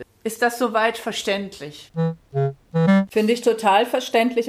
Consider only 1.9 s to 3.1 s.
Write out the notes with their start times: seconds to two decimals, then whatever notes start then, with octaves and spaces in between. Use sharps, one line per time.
1.97 E3
2.35 C#3
2.74 E3
2.87 G3